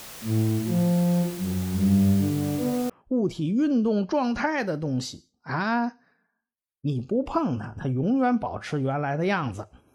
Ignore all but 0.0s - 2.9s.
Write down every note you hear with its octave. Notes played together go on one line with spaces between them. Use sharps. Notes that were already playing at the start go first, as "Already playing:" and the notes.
A2
F3
F#2
G2
D3
B3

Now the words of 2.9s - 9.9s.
物体运动状态的东西啊，你不碰它，它永远保持原来的样子。